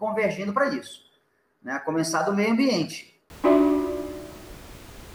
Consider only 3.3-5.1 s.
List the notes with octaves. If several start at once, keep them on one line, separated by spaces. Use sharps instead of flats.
D4 D#4 F4 F#4 D5 E5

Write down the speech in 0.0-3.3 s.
convergindo para isso. Né? A começar do meio ambiente.